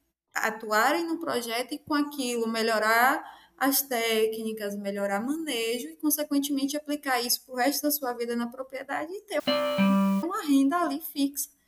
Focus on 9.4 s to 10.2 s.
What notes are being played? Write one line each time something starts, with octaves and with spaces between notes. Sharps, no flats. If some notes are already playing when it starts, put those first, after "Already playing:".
C4 D5
G3